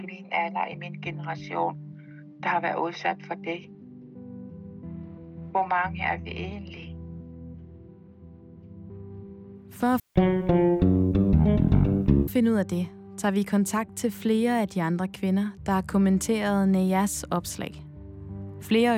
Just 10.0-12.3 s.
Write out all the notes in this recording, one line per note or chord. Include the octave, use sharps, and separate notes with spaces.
F#3
F3
F#2
G2
D#2
G#3
E1
F#1
G2
C#2